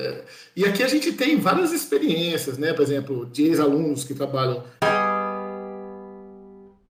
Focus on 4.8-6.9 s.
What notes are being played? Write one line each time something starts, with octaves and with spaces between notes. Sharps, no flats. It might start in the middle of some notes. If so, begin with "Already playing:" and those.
G3 B3 G4 G#4 D#5